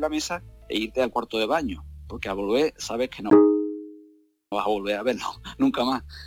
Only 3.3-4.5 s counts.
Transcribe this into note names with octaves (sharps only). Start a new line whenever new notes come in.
D#4 G#4